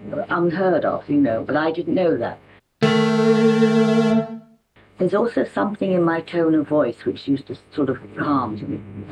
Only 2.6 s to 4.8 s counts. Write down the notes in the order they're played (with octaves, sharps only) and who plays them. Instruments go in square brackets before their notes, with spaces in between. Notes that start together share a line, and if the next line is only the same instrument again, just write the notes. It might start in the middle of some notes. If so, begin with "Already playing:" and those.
[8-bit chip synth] D#3 [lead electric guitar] A3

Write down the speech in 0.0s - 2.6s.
unheard of, you know, but I didn't know that.